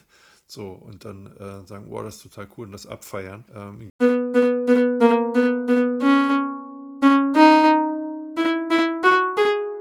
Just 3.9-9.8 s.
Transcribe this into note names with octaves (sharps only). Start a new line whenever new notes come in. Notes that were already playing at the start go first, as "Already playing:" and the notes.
B3
B3
B3
A#3
B3
B3
C#4
C#4
D#4
E4
E4
F#4
G#4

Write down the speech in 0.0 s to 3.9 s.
So, und dann äh, sagen, oh, das ist total cool und das abfeiern, ähm, im